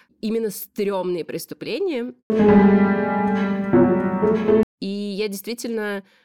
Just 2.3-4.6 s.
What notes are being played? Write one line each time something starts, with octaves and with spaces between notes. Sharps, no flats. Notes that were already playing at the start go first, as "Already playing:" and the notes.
Already playing: A3
G#3
G3
F#3
A3
A3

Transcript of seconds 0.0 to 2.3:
именно стрёмные преступления.